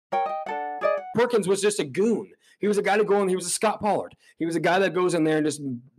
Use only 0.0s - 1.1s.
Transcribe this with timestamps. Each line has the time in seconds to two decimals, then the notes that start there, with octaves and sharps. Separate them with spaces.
0.12 A#4 C#5 G5
0.26 D#5 G5
0.46 D4 A4 F#5
0.81 G#4 D5 D#5
0.97 F#5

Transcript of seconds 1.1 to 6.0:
Perkins was just a goon. He was a guy to go in. He was a Scott Pollard. He was a guy that goes in there and just